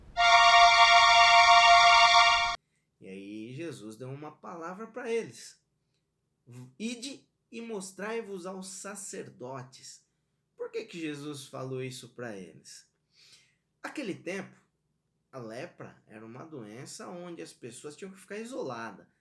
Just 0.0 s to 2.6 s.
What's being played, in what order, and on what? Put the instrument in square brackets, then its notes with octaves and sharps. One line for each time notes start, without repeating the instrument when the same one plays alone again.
[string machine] F5 A#5 C#6 D6